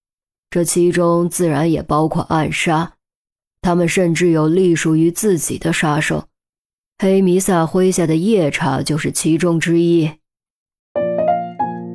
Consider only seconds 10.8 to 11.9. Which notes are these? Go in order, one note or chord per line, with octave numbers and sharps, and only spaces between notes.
A#2 F3 D5
D#5
F5
A#2 F3 G#5